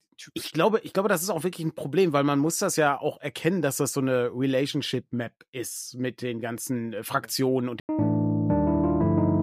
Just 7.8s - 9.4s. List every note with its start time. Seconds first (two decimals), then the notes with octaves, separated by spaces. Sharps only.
7.89 D#4
7.99 A2 E3 A3 D4
8.49 D#2 D#3 G3 D4
8.67 E4
8.84 F4
9.01 G2 D3 F3 A3 E4
9.17 D#4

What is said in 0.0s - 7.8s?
ich glaube, ich glaube, das ist auch wirklich ein Problem, weil man muss das ja auch erkennen, dass das so eine Relationship Map ist mit den ganzen äh, Fraktionen und